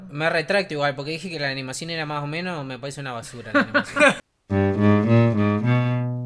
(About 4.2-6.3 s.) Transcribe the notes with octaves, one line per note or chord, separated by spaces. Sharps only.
G2
G#2
A#2
G#2
B2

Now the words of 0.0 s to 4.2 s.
Me retracto igual, porque dije que la animación era más o menos, me parece una basura la animación.